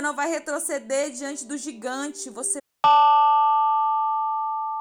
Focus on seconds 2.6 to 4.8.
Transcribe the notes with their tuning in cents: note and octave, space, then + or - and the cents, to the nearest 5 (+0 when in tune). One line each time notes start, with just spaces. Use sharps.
A5 +0 D6 +15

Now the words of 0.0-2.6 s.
não vai retroceder diante do gigante. Você